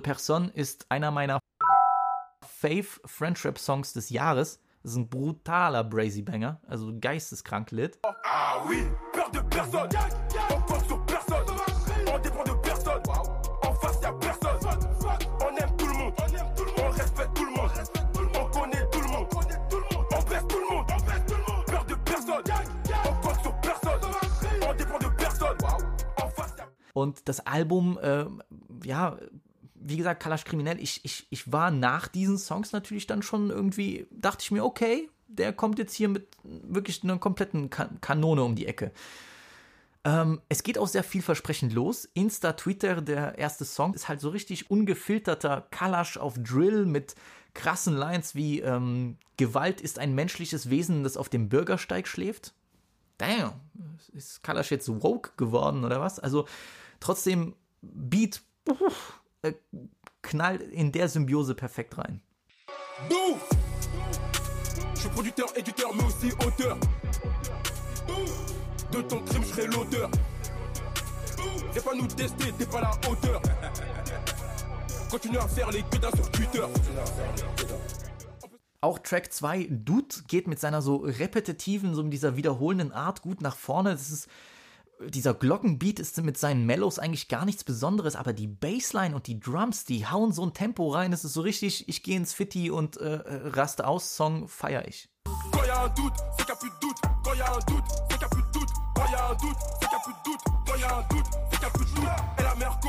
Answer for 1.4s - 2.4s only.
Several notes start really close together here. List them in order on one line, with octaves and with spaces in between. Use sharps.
E6 B5 F#6 G5 F#5